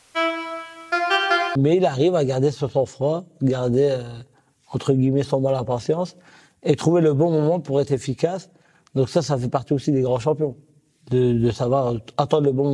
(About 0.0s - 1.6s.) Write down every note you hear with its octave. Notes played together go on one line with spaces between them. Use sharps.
E4
F4
G4
F4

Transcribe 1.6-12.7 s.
mais il arrive à garder son sang-froid, garder euh, entre guillemets son mal à patience et trouver le bon moment pour être efficace. Donc ça, ça fait partie aussi des grands champions, de, de savoir attendre le bon